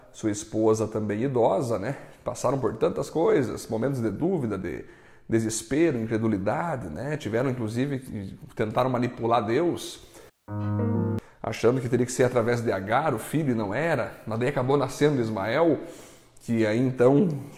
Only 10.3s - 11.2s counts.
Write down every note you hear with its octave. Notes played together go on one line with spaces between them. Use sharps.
G#2
G#2
A#3
F3